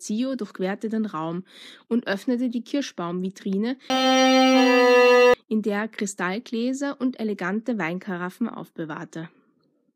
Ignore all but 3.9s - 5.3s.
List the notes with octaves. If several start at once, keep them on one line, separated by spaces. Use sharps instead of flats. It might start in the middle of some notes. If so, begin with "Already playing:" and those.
Already playing: C4
B3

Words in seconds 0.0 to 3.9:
Zio durchquerte den Raum und öffnete die Kirschbaumvitrine,